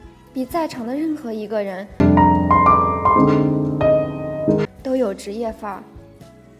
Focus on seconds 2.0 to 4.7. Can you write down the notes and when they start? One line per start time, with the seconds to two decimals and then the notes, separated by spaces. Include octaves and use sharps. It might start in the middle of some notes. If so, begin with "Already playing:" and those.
Already playing: F2 C3 G3 D4
2.17 A#5
2.51 C6
2.66 D6
3.05 C6
3.16 D3 G#3 C4 D#4
3.81 D#5
4.48 D#3 G#3 D#4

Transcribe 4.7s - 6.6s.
都有职业范儿。